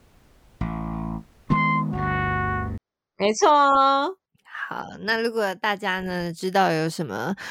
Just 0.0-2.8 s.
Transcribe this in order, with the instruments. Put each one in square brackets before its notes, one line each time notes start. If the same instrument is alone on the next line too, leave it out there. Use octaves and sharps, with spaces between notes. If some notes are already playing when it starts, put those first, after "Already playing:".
[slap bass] A1
[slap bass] D#3 G#3 B3 [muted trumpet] C6
[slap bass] G1 D2 G2 [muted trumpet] F#4